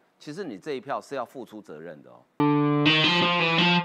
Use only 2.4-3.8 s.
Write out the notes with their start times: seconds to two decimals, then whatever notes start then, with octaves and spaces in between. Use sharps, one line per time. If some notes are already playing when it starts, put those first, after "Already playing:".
Already playing: D3
2.86 D#3
3.04 F3
3.22 F3
3.40 E3
3.58 F3